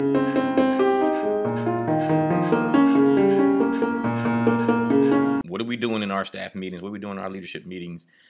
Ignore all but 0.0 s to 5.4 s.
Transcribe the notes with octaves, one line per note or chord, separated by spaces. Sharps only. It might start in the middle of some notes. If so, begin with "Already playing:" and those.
Already playing: C#3
C4
C4
C4
G4
D#4
G#3
A#2
F4
D#3
D#3
F3
A#3
C#4
C#3
G3
C#4
A#3
A#3
A#2
A#2
A#3
A#3
C#3
C#4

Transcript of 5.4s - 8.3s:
What are we doing in our staff meetings? What are we doing in our leadership meetings